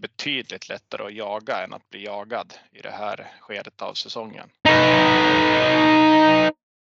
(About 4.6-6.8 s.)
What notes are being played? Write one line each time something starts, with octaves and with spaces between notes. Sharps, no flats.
D#4 B4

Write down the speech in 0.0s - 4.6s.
betydligt lättare att jaga än att bli jagad i det här skedet av säsongen.